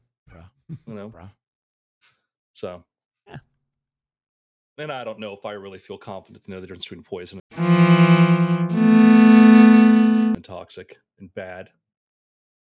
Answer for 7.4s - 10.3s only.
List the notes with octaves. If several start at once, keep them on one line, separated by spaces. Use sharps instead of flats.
E3 F3
A3 B3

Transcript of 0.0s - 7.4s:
Bro. You know, Bro. so. Yeah. And I don't know if I really feel confident to know the difference between poison